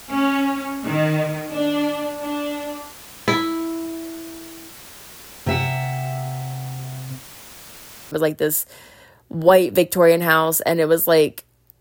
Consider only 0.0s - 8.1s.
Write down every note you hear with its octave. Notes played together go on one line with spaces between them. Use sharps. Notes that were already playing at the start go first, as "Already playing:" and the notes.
C#4
D#3
D4
D4
E4
C3 E5 F#5